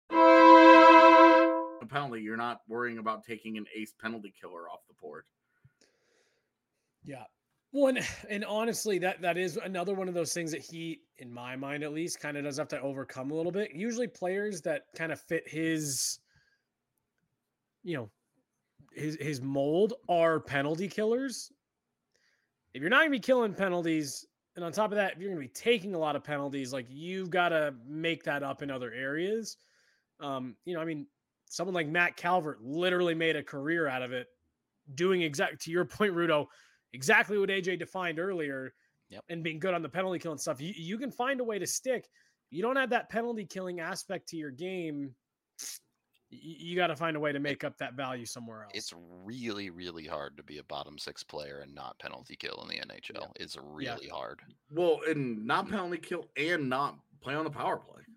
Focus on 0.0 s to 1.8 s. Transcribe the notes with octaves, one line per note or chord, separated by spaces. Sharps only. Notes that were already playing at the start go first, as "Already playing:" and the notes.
E4 C5